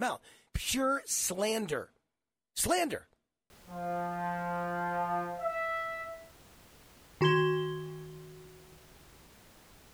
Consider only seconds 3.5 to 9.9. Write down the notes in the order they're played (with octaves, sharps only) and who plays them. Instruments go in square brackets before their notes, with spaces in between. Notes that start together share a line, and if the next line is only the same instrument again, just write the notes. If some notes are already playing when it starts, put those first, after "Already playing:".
[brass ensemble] F3
E5
[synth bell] D#3 F#4 C6 G#6 G7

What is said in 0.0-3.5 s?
mouth. Pure slander. Slander.